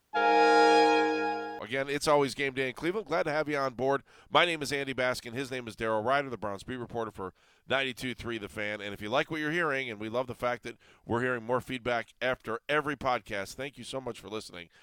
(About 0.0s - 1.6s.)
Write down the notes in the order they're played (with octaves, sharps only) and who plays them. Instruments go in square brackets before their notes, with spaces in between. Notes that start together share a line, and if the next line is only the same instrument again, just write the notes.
[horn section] G#2 A#4 F5 G#5